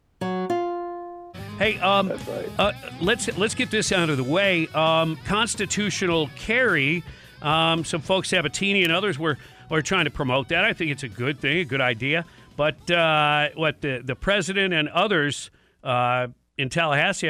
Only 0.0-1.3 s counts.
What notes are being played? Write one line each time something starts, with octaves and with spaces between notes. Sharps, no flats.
F#3
F4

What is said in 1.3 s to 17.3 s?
Hey, um, right. uh, let's let's get this out of the way. Um, constitutional carry um, some folks, Sabatini and others, were, were trying to promote that. I think it's a good thing, a good idea. But uh, what the, the president and others uh, in Tallahassee,